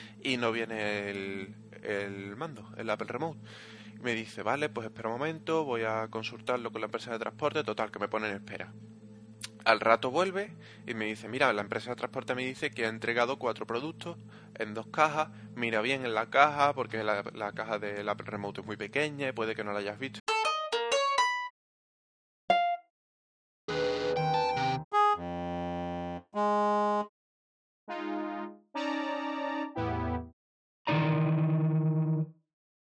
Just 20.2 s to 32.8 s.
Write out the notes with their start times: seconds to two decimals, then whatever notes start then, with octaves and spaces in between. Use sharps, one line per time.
20.28 A4
20.45 D#5
20.72 A#3
20.92 C#5
21.18 B5
22.50 F5
23.69 D#2 D4 G#4 B4
24.17 D#3 C4 C#4 G5
24.34 A5
24.57 C3
24.93 G#4
25.16 F2
26.35 G#3
27.88 G#3 D#4 F4
28.74 C#4 D#4 D5 A5 A#5
29.75 E2 A2 B3 E4 G4
30.87 D#3 E3 A#3 D#4 D5 A#5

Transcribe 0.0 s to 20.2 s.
y no viene el, el mando, el Apple Remote. Me dice, vale, pues espera un momento, voy a consultarlo con la empresa de transporte, total, que me pone en espera. Al rato vuelve y me dice, mira, la empresa de transporte me dice que ha entregado cuatro productos en dos cajas, mira bien en la caja, porque la, caja del Apple Remote es muy pequeña y puede que no la hayas visto.